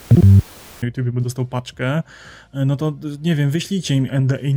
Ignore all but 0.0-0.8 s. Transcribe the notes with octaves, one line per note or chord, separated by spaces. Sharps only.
A#2
F3
G2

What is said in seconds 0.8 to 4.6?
YouTube, bo dostał paczkę, E, no to nie wiem, wyślijcie im ND